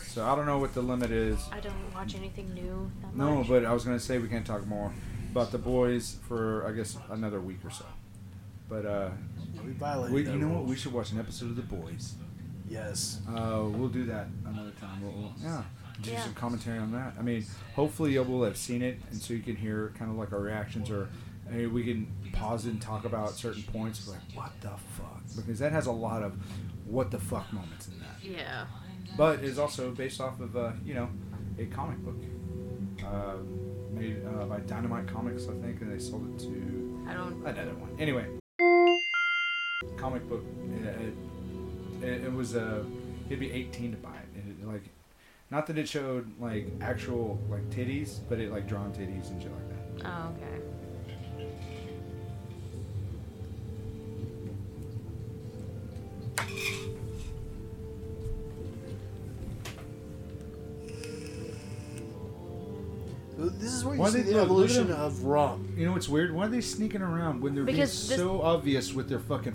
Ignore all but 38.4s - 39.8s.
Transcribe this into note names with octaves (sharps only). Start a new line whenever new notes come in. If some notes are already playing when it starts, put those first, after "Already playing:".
F4 C7
F7
F6